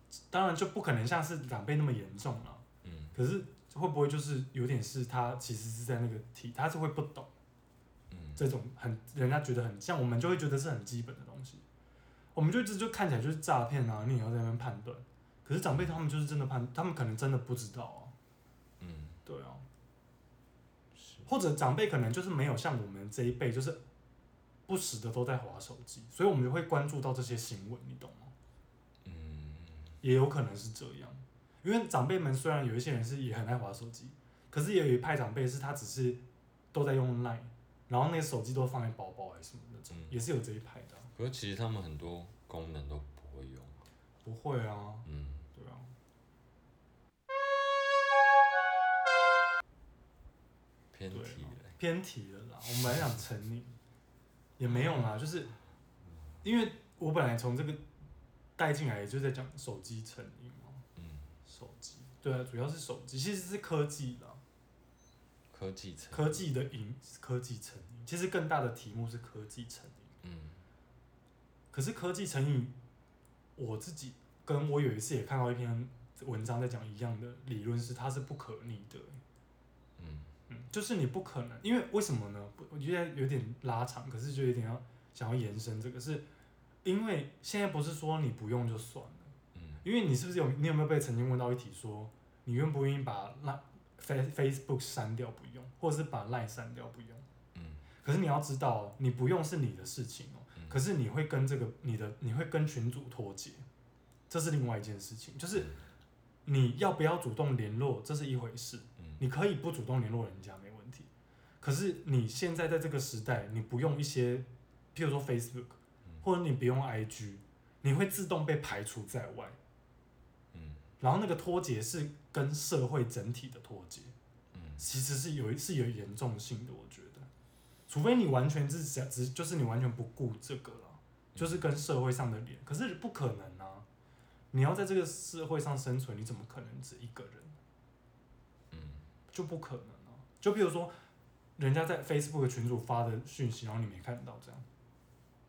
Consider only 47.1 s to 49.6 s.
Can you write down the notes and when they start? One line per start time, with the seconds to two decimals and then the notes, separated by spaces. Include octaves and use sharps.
47.31 C#5
48.12 G#5
48.54 F#5
49.06 C5 F5